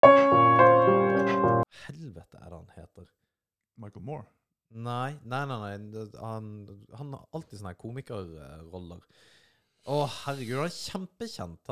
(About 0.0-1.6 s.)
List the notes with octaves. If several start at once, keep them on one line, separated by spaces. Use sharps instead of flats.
C#4 C#5
A#2
F4 C5
G3
C#4
A#2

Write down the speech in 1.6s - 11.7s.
Helvete er det han heter. Michael Moore. Nei, nei, nei, nei. Han, han har alltid sånne komikerroller. Å, herregud, han er kjempekjent.